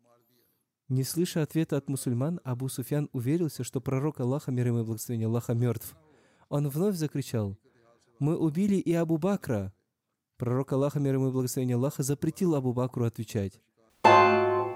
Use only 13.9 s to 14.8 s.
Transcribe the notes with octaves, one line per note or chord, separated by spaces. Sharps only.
G#2 C4 F4 F#4 F5 A5